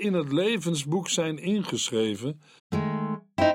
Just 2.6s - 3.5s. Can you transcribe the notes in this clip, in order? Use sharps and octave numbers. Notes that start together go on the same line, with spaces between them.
D#3 G#3 A3
D#4 E4 C5 G5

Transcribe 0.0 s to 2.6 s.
in het levensboek zijn ingeschreven,